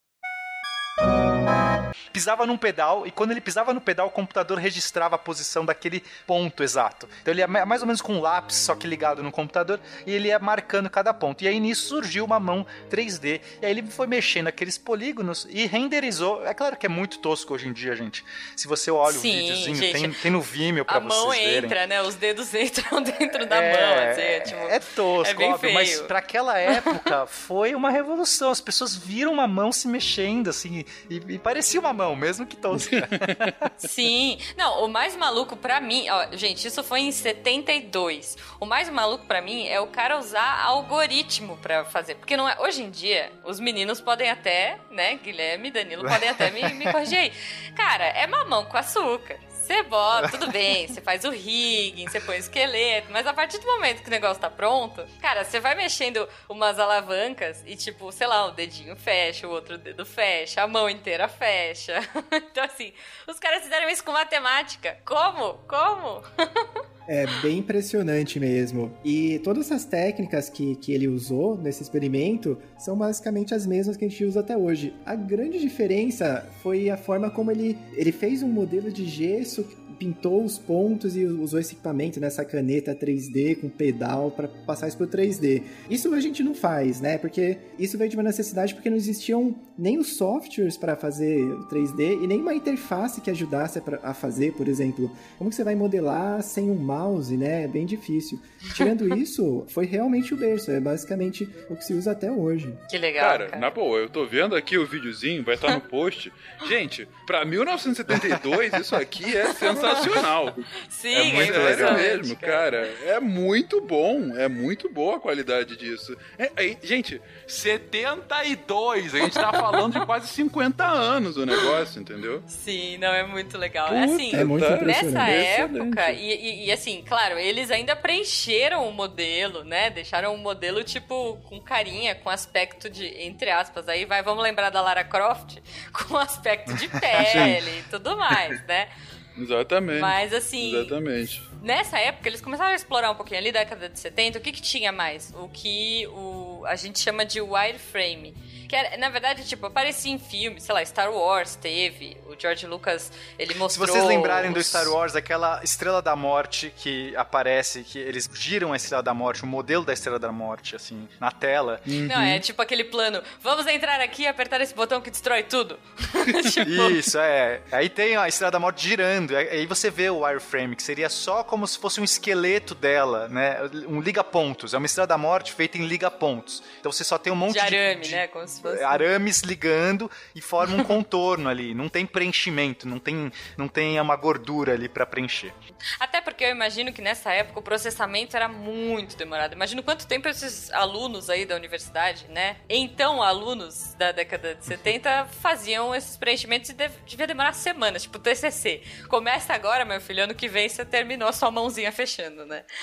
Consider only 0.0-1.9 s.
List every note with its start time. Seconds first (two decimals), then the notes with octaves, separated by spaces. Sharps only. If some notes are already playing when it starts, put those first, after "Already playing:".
0.23 F#5
0.63 D6 G#6
0.98 C2 B2 F#3 D#5
1.46 C4 E4 G#5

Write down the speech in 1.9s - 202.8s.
pisava num pedal. E quando ele pisava no pedal, o computador registrava a posição daquele ponto exato. Então ele ia ma- mais ou menos com um lápis, só que ligado no computador, e ele ia marcando cada ponto. E aí nisso surgiu uma mão 3D. E aí ele foi mexendo aqueles polígonos e renderizou. É claro que é muito tosco hoje em dia, gente. Se você olha Sim, o videozinho, gente, tem, tem no Vimeo pra A mão vocês verem. entra, né? Os dedos entram dentro da É, mão, assim, é, tipo... é tosco, é bem óbvio, mas pra aquela época foi uma revolução. As pessoas viram uma mão se mexendo, assim, e, e parecia uma mão, mesmo que tosca. Sim. Não, o mais maluco pra mim, ó, gente, isso foi em 72. O mais maluco pra mim é o cara usar algoritmo pra fazer, porque não é, hoje em dia, os meninos podem até, né, Guilherme e Danilo podem até me, me corrigir aí. Cara, é mamão com açúcar. Você bota, tudo bem, você faz o rigging, você põe o esqueleto, mas a partir do momento que o negócio tá pronto, cara, você vai mexendo umas alavancas e, tipo, sei lá, o dedinho fecha, o outro dedo fecha, a mão inteira fecha. então, assim, os caras fizeram isso com matemática. Como? Como? É bem impressionante mesmo. E todas essas técnicas que, que ele usou nesse experimento são basicamente as mesmas que a gente usa até hoje. A grande diferença foi a forma como ele, ele fez um modelo de gesso, pintou os pontos e usou esse equipamento, né, essa caneta 3D com pedal para passar isso pro 3D. Isso a gente não faz, né? Porque isso veio de uma necessidade porque não existiam nem os softwares para fazer o 3D e nem uma interface que ajudasse a fazer, por exemplo. Como que você vai modelar sem um mouse, né? É bem difícil. Tirando isso, foi realmente o berço. É basicamente o que se usa até hoje. Que legal. Cara, Cara, na boa, eu tô vendo aqui o videozinho, vai estar no post. Gente, pra 1972, isso aqui é sensacional. Sim, é muito Sério legal. impressionante, mesmo, cara. É muito bom. É muito boa a qualidade disso. É, é, gente, 72. A gente tá falando de quase 50 anos o negócio, entendeu? Sim, não, é muito legal. Puta, assim, É muito. Nessa época, e, e- e, assim, claro, eles ainda preencheram o modelo, né? Deixaram o modelo, tipo, com carinha, com aspecto de, entre aspas, aí vai, vamos lembrar da Lara Croft, com aspecto de pele e tudo mais, né? Exatamente. Mas assim, Exatamente. nessa época eles começaram a explorar um pouquinho ali, década de 70, o que que tinha mais? O que o, a gente chama de wireframe. Que era, na verdade, tipo, aparecia em filmes, sei lá, Star Wars teve, o George Lucas, ele Se mostrou... vocês lembrarem do os- Star Wars, aquela Estrela da Morte que aparece, que eles giram a Estrela da Morte, o modelo da Estrela da Morte, assim, na tela. Não, é tipo aquele plano, vamos entrar aqui e apertar esse botão que destrói tudo. tipo, Isso, é. Aí tem a Estrela da Morte girando, aí você vê o wireframe, que seria só como se fosse um esqueleto dela, né? Um liga-pontos. É uma Estrela da Morte feita em liga-pontos. Então você só tem um monte de de... arame, de- né? Como se fosse... arames ligando e forma um contorno ali. Não tem preenchimento, não tem, não tem uma gordura ali pra preencher. Até porque eu imagino que nessa época o processamento era muito demorado. Imagino quanto tempo esses alunos aí da universidade, né? Então, alunos da década de 70 faziam esses preenchimentos e dev- devia demorar semanas, tipo TCC. Começa agora, meu filho, ano que vem você terminou a sua mãozinha fechando, né?